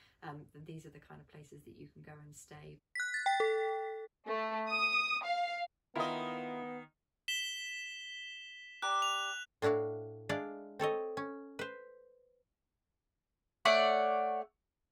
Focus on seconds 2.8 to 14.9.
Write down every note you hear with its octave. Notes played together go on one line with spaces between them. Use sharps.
F#6 B6
A6
G5 B6
A4
A3
D#6
F5
D#3 B3 E4 F4 A#4 D#5
B6 E7 G7
G4 D5 A#5 F#6
F7
A2 D4 E4 F#4 F5
G#3 D4 E4 D5 F5
C4 A4 C#5 D#5
C#4
B4 C5
A3 C#5 D5 F#5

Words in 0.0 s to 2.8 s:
Um, then these are the kind of places that you can go and stay.